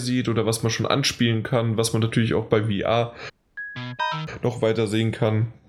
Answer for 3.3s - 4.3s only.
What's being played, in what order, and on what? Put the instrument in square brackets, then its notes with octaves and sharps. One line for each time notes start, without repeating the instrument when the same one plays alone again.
[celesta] G#6
[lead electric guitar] B2
[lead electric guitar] D#5 [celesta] A#5 B5 G6
[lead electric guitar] D#3 [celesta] E6